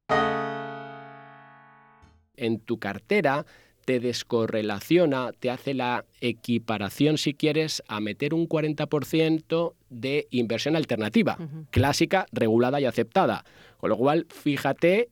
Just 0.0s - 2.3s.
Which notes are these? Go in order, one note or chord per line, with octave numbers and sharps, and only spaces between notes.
C#3 A3 D#5 F#5